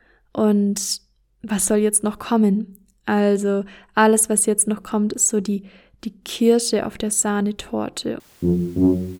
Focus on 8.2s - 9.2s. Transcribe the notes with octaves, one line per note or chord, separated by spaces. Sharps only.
F2
F#2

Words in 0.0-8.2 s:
Und was soll jetzt noch kommen? Also alles, was jetzt noch kommt, ist so die, die Kirsche auf der Sahnetorte.